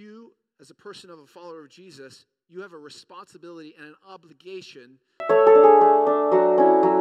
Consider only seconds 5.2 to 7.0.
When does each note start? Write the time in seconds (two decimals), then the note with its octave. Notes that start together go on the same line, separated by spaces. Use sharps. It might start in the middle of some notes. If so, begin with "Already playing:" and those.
Already playing: E5
5.29 A3 C#5
5.47 A4
5.55 D4
5.63 G#4
5.81 A3
6.07 D4
6.32 F#3 F#4
6.58 C#4 E4
6.83 F#3